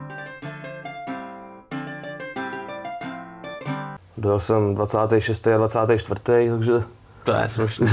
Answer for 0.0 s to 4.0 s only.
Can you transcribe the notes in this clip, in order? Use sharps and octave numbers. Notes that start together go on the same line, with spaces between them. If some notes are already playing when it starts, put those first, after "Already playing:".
Already playing: D3 G3 C4
G4
D5
C5
D3 F3 A3
C5
F5
A2 G3 C4
D3 F3 C4 D5
D5
D5
C5
A2 G3 C4 G4
G4
D5
F5
A2 F3 C4 F5
D5
C5
D3 G3 C4 D5